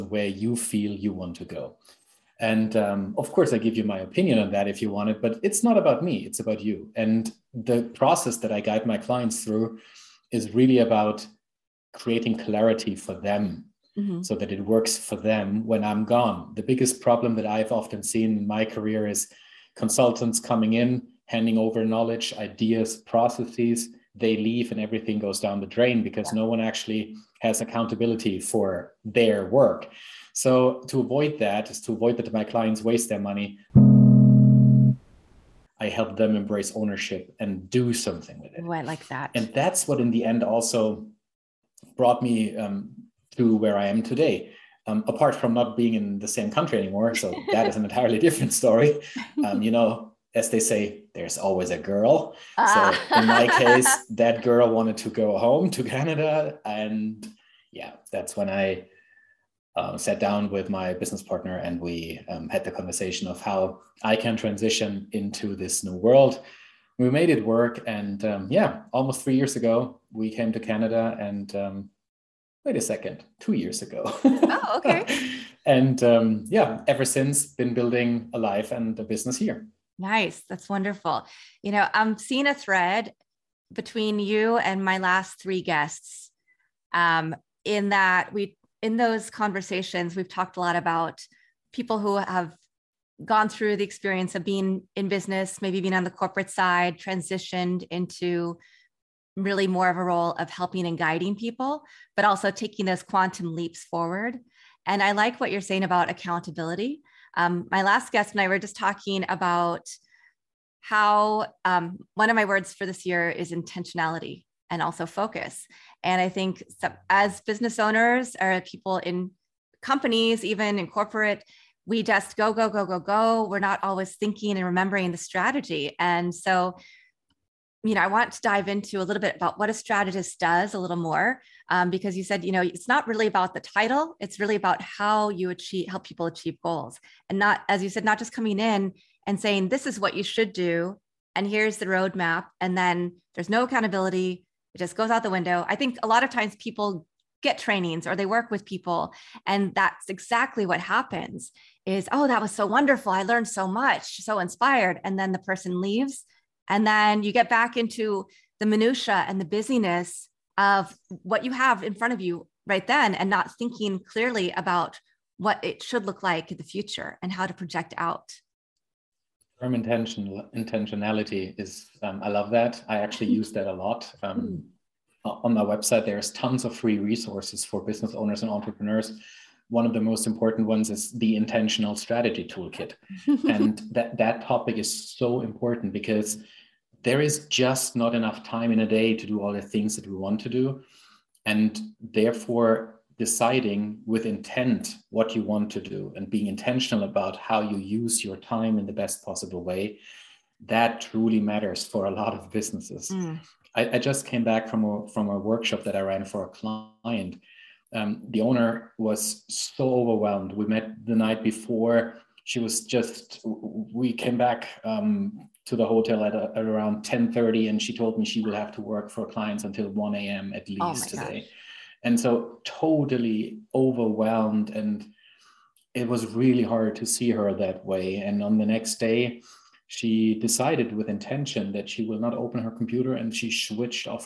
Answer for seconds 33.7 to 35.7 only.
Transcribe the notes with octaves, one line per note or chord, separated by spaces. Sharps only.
C3 G#3 B3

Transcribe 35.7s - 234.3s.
I help them embrace ownership and do something with it. Oh, I like that. And that's what in the end also brought me um, to where I am today. Um, apart from not being in the same country anymore, so that is an entirely different story. Um, you know, as they say, there's always a girl. Ah. So in my case, that girl wanted to go home to Canada, and yeah, that's when I uh, sat down with my business partner and we um, had the conversation of how I can transition into this new world. We made it work, and um, yeah, almost three years ago we came to Canada, and um, wait a second, two years ago. oh, okay. and um, yeah, ever since been building a life and a business here. Nice, that's wonderful. You know, I'm seeing a thread between you and my last three guests. Um, in that we in those conversations, we've talked a lot about people who have gone through the experience of being in business, maybe being on the corporate side, transitioned into really more of a role of helping and guiding people, but also taking those quantum leaps forward. And I like what you're saying about accountability. Um, my last guest and I were just talking about how um, one of my words for this year is intentionality and also focus. And I think as business owners or people in companies, even in corporate, we just go, go, go, go, go. We're not always thinking and remembering the strategy. And so, you know, I want to dive into a little bit about what a strategist does a little more, um, because you said, you know, it's not really about the title; it's really about how you achieve, help people achieve goals, and not, as you said, not just coming in and saying this is what you should do, and here's the roadmap, and then there's no accountability, it just goes out the window. I think a lot of times people get trainings or they work with people and that's exactly what happens is oh that was so wonderful. I learned so much so inspired. And then the person leaves and then you get back into the minutia and the busyness of what you have in front of you right then and not thinking clearly about what it should look like in the future and how to project out term intention intentionality is um, i love that. I actually use that a lot. Um, mm. on my website there's tons of free resources for business owners and entrepreneurs. One of the most important ones is the intentional strategy toolkit. And that that topic is so important because there is just not enough time in a day to do all the things that we want to do. And therefore deciding with intent what you want to do and being intentional about how you use your time in the best possible way that truly matters for a lot of businesses. Mm. I, I, just came back from a from a workshop that I ran for a client. Um, the owner was so overwhelmed. We met the night before. She was just. We came back um, to the hotel at, a, at around ten thirty, and she told me she will have to work for clients until one a.m. at oh least oh today. Gosh. And so, totally overwhelmed and it was really hard to see her that way. And on the next day, she decided with intention that she will not open her computer and she switched off